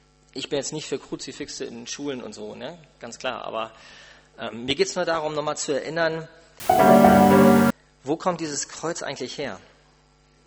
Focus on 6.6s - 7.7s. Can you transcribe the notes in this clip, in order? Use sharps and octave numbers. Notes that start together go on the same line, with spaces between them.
F#5
D3 G3 A#3 C#4 E5
D5
G2 F#5
D3 G3 A#3 C#4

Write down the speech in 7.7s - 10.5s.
wo kommt dieses Kreuz eigentlich her?